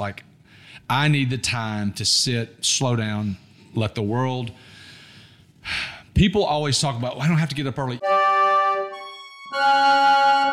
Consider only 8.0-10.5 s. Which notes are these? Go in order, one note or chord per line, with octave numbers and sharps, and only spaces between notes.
G4 D5
C#6
C#4 C#6 F6 F#6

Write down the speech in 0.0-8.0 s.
Like I need the time to sit, slow down, let the world. People always talk about, well, I don't have to get up early.